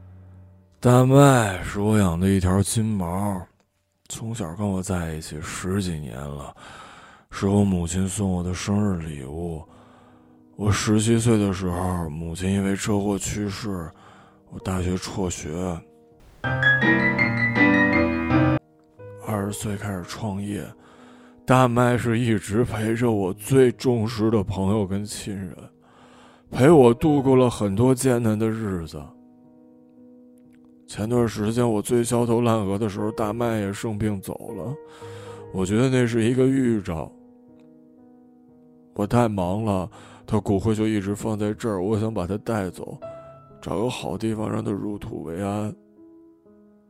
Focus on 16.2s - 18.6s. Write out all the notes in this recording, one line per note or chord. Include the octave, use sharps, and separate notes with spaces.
C3 G6
G#6
E3 G3 A#3 A#6
B6
A#2 C7
B6
G3 B3 D4 B6
A#6
E2 C7
C3 D#3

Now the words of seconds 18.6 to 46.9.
二十岁开始创业。大麦是一直陪着我最忠实的朋友跟亲人，陪我度过了很多艰难的日子。前段时间我最焦头烂额的时候，大麦也生病走了。我觉得那是一个预兆。我太忙了，他骨灰就一直放在这儿。我想把他带走，找个好地方让他入土为安。